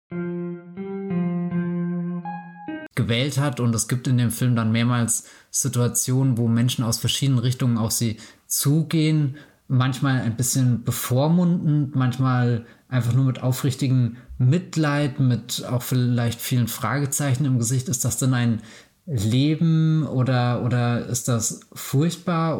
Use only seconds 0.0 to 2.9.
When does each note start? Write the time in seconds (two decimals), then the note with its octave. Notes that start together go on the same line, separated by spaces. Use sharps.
0.12 F3
0.77 G3
1.10 F3
1.51 F3
2.25 G#5
2.68 D#4